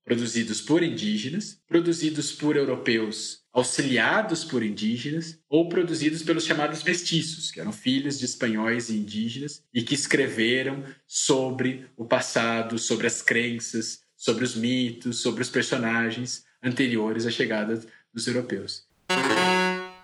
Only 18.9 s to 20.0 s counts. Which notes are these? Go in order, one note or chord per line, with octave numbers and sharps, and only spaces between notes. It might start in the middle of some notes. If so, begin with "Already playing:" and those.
F#3
C3
C#3
A2
F#3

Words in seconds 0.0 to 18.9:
Produzidos por indígenas, produzidos por europeus auxiliados por indígenas ou produzidos pelos chamados mestiços, que eram filhos de espanhóis e indígenas e que escreveram sobre o passado, sobre as crenças, sobre os mitos, sobre os personagens anteriores à chegada dos europeus.